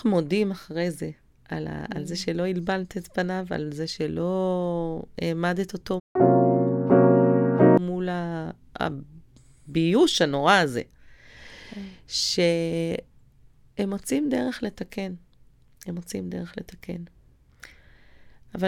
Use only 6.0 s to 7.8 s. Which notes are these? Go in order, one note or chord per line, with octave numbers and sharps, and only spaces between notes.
F#4
C3 F#3 A#3 C#4 F4
C3 F#3 A#3 C#4
C3 F#3 A#3 D#4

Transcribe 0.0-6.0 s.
מודים אחרי זה, על, ה, על זה mm. שלא הלבנת את פניו, על זה שלא העמדת אותו